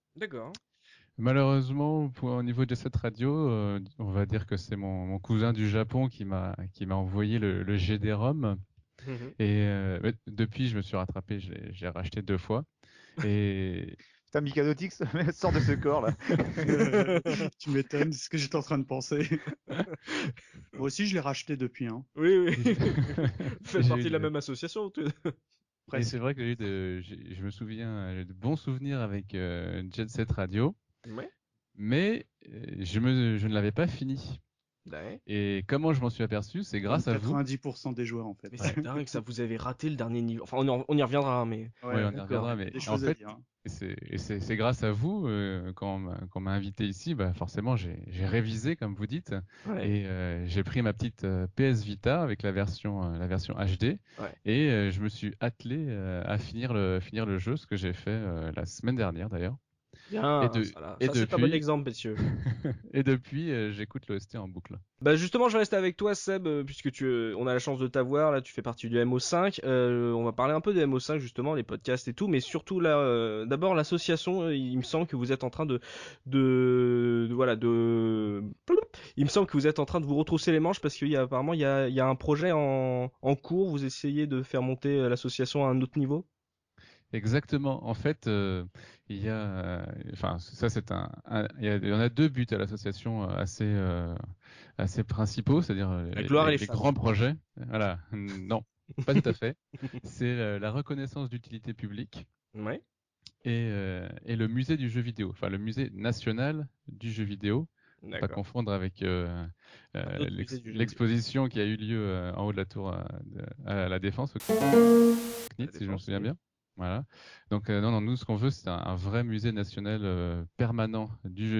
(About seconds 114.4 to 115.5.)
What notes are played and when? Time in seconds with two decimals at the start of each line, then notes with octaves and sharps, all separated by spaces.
114.49 A3
114.61 C#3
114.72 A#3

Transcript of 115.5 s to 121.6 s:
CNIT, si je me souviens bien. Voilà. Donc non, non, nous ce qu'on veut, c'est un, vrai musée national permanent du jeu